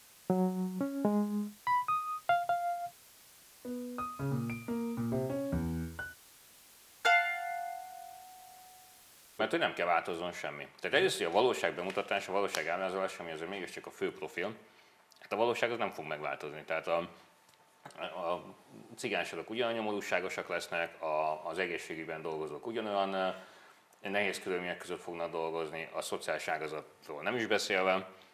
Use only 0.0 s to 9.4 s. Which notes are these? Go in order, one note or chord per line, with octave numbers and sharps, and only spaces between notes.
F#3
C#4
G#3
B5
D#6
F5
F5
B3
D#6
C#3
A#2
D7
A#3
A#2
C3
C#4
E2
F#6
F5 F#5 A5 F6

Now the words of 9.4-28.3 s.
Mert hogy nem kell változzon semmi. Tehát egyrészt, hogy a valóság bemutatása, a valóság ábrázolása, ami azért mégiscsak a fő profil, hát a valóság az nem fog megváltozni. Tehát a, a cigánysorok ugyanolyan nyomorúságosak lesznek, a, az egészségügyben dolgozók ugyanolyan nehéz körülmények között fognak dolgozni, a szociális ágazatról nem is beszélve.